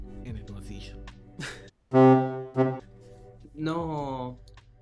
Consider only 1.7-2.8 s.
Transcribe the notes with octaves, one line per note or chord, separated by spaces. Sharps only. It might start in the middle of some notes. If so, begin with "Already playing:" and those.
C3
C3